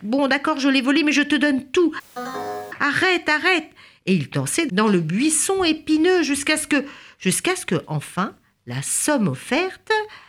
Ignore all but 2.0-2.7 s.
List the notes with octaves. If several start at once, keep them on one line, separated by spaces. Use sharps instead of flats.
B3
C4
G#2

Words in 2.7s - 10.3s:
Arrête, arrête. Et il dansait dans le buisson épineux jusqu'à ce que, jusqu'à ce que, enfin, la somme offerte